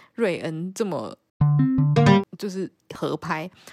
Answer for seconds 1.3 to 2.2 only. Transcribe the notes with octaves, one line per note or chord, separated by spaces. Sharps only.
D3
C4
D3
D3 A#3
G3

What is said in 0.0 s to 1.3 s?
瑞恩这么。